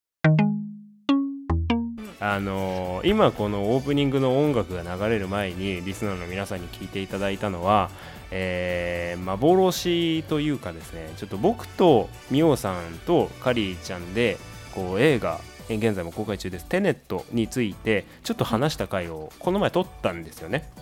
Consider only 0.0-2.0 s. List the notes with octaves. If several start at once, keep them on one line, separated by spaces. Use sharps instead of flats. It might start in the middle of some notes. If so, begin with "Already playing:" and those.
D#3
G#3
C#4
E2
A#3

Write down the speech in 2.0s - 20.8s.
あのー今このオープニングの音楽が流れる前にリスナーの皆さんに聞いていただいたのは、えー幻というかですねちょっと僕とミオさんとカリーちゃんでこう映画えー現在も公開中です「テネット」についてちょっと話した回をこの前撮ったんですよね。